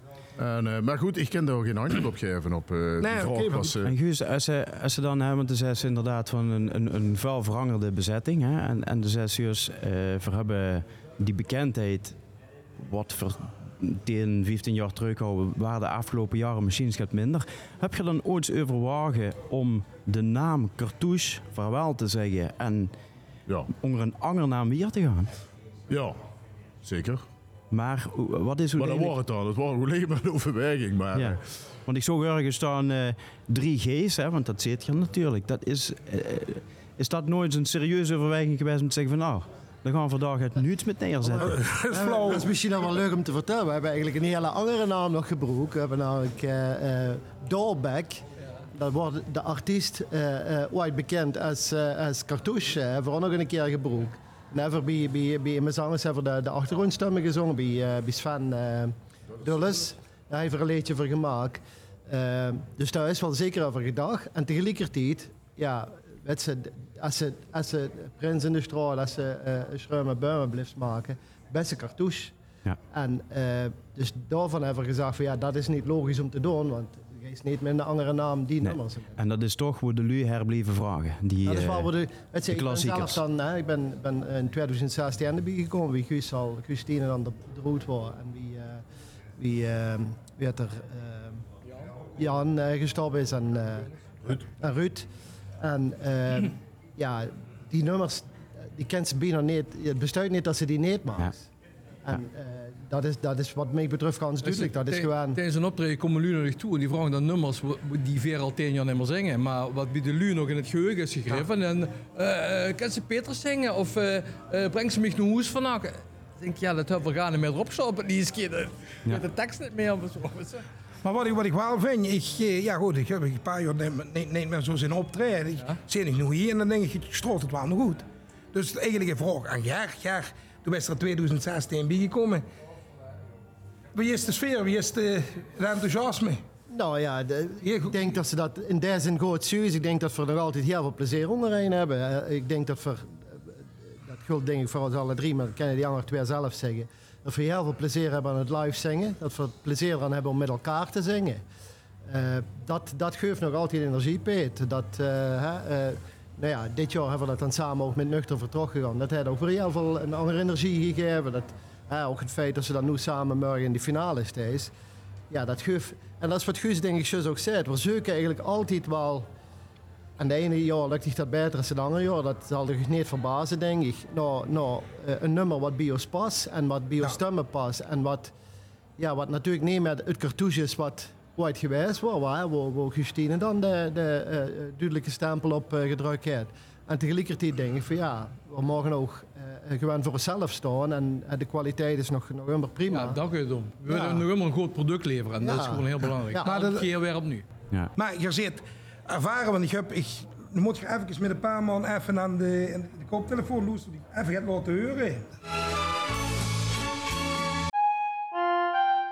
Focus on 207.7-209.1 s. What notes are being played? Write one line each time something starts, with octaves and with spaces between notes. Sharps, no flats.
G#5
F4
G5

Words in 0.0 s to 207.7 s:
En, eh, maar goed, ik kan daar ook geen antwoord op geven op eh Nee, was, eh, En Guus, als ze, als ze dan hebben, zijn ze inderdaad van een, een, een vuil verangerde bezetting. Hè? En, en de zes uur, eh, we hebben die bekendheid wat voor tegen 15 jaar terug houden, waren de afgelopen jaren misschien wat minder. Heb je dan ooit overwogen om de naam Cartouche vaarwel te zeggen en onder een andere naam weer te gaan? Ja, zeker. Maar wat is hoe Maar dat wordt het dan. Het wordt alleen maar een overweging. Maar Ja. Want ik zag ergens staan eh 3G's, hè, want dat zit je natuurlijk. Dat is, eh, is dat nooit een serieuze overweging geweest om te zeggen van nou, dan gaan we vandaag het niets met neerzetten. Ja, dat is misschien nog wel leuk om te vertellen. We hebben eigenlijk een hele andere naam nog gebruikt. We hebben namelijk eh eh Doorbeck. Dat wordt de artiest eh eh, ooit bekend als, eh, als Cartouche. hebben we ook nog een keer gebruikt. We bij, bij, bij mijn zangers hebben we de, de achtergrondstemmen gezongen bij, eh, bij Sven eh Dulles. Daar heeft er een liedje voor gemaakt. Dus daar is wel zeker over gedacht. En tegelijkertijd, ja, weet ze, als ze, als ze Prins in de straat, als ze uh, en Buimen blijft maken, beste cartouche. Ja. En eh, dus daarvan hebben we gezegd van ja, dat is niet logisch om te doen, want je is niet met een andere naam die nummers. En dat is toch hoe de lui herbleven vragen. Die, Dat is wel eh, wat de, weet je, de ik ben dan, hè, ik ben, ben in 2016 erbij gekomen, wie Guus al, Christine dan de, de rood was en wie, eh, wie, eh, wie had er eh, Jan eh, gestopt is en, eh, en Ruud. En eh, ja, die nummers, eh, die kent ze bijna niet, het bestaat niet dat ze die niet maakt. En eh, dat, is, dat is wat mij betreft ganz duidelijk, dat is gewoon... Tijdens een optreden komen lui naar zich toe en die vragen dan nummers die ver al tien jaar niet meer zingen. Maar wat bij de lui nog in het geheugen is gegriffen. En eh kan ze Peters zingen of eh eh, breng ze mich naar huis vandaag? Ik denk, ja, dat hebben we gaan niet meer staan. Die is keer de tekst niet meer. Of zo. Maar wat ik, wat ik wel vind, ik, eh, ja goed, ik heb een paar jaar niet, niet, niet meer zo zin optreden. Ik zit ik nog hier en dan denk ik, ik stroot het wel nog goed. Dus eigenlijk een vraag aan Ger. Ger, toen ben je er in 2016 bijgekomen. Wie is de sfeer, wie is de, het enthousiasme? Nou ja, de- ik denk dat ze dat in deze zin goed zien. Ik denk dat we er nog altijd heel veel plezier onderheen hebben. Eh, Ik denk dat we, dat geldt denk ik voor ons alle drie, maar dat die andere twee zelf zeggen. Dat we heel veel plezier hebben aan het live zingen. Dat we er plezier aan hebben om met elkaar te zingen. Eh, dat, dat geeft nog altijd energie, Peet. Dat, eh, hè, eh, nou ja, dit jaar hebben we dat dan samen ook met Nuchter vertrokken gegaan. Dat heeft ook weer heel veel een andere energie gegeven. Dat, ook het feit dat ze dan nu samen morgen in de finale steeds. Ja, dat geeft... En dat is wat Guus denk ik ook zei. We zoeken eigenlijk altijd wel... En de ene jaar lukt zich dat beter dan het andere jaar. Dat zal je niet verbazen, denk ik. Nou, nou eh, een nummer wat bij ons past en wat bij ons stemmen past. En wat, ja, wat natuurlijk niet met het cartouche is wat ooit geweest was. Waar, waar, waar Justine dan de, de eh, duidelijke stempel op eh, gedrukt heeft. En tegelijkertijd denk ik van ja, we mogen ook eh, gewoon voor onszelf staan. En, de kwaliteit is nog, nog immer prima. Ja, daar gaat het om. We Ja. willen nog immer een goed product leveren. En dat is gewoon heel belangrijk. Ja. Maar dat dat- keer weer opnieuw. Ja. Maar je zit ervaren, want ik heb, ik, dan moet je even met een paar man even aan de, aan de koptelefoon loesteren, die even gaat laten horen.